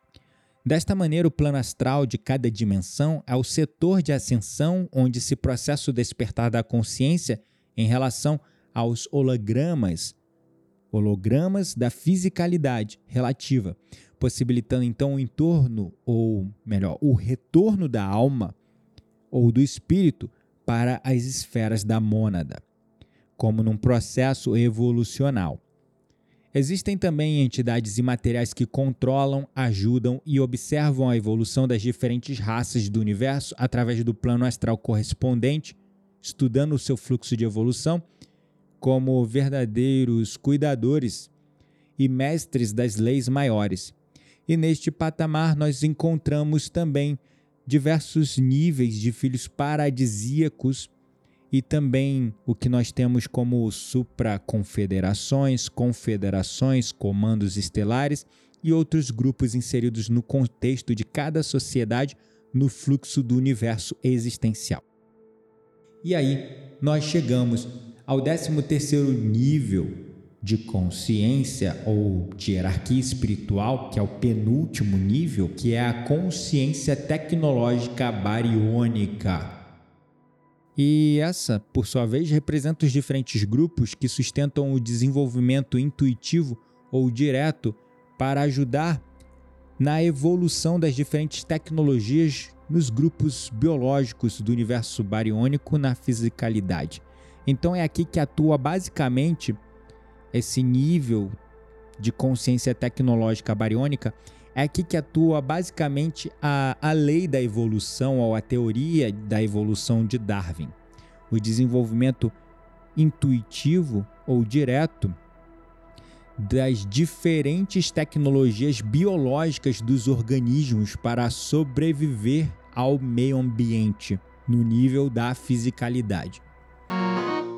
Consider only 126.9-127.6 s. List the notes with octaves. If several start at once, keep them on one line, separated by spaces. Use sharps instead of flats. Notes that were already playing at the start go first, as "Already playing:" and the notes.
Already playing: F#3 A#3
A#2
F3 G#3 B3
D#4 F#4
A#2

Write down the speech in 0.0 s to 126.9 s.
Desta maneira, o plano astral de cada dimensão é o setor de ascensão onde se processa o despertar da consciência em relação aos hologramas, hologramas da fisicalidade relativa, possibilitando então o entorno, ou melhor, o retorno da alma ou do espírito para as esferas da mônada, como num processo evolucional. Existem também entidades imateriais que controlam, ajudam e observam a evolução das diferentes raças do universo através do plano astral correspondente, estudando o seu fluxo de evolução, como verdadeiros cuidadores e mestres das leis maiores. E neste patamar nós encontramos também diversos níveis de filhos paradisíacos e também o que nós temos como supraconfederações, confederações, comandos estelares e outros grupos inseridos no contexto de cada sociedade no fluxo do universo existencial. E aí nós chegamos ao 13º nível de consciência ou de hierarquia espiritual, que é o penúltimo nível, que é a consciência tecnológica bariônica. E essa, por sua vez, representa os diferentes grupos que sustentam o desenvolvimento intuitivo ou direto para ajudar na evolução das diferentes tecnologias nos grupos biológicos do universo bariônico na fisicalidade. Então é aqui que atua basicamente esse nível de consciência tecnológica bariônica é aqui que atua basicamente a, a lei da evolução ou a teoria da evolução de Darwin. O desenvolvimento intuitivo ou direto das diferentes tecnologias biológicas dos organismos para sobreviver ao meio ambiente no nível da fisicalidade.